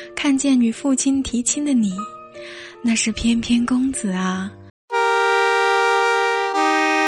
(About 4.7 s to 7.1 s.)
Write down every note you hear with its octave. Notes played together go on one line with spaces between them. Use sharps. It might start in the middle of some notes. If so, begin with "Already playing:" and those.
G4 A#4
D#4 G4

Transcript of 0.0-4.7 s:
看见与父亲提亲的你，那是翩翩公子啊，